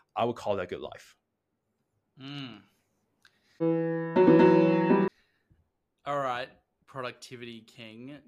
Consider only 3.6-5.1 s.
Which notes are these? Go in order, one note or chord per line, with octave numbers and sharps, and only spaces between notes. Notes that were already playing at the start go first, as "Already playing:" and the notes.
Already playing: E3
F#3
E3
F#3
G3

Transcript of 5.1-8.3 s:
All right, productivity king.